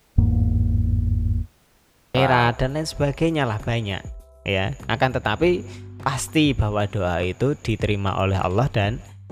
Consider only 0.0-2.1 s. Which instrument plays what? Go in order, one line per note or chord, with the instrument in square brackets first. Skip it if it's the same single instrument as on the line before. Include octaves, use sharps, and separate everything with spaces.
[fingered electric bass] G1 E2 G#2 A#3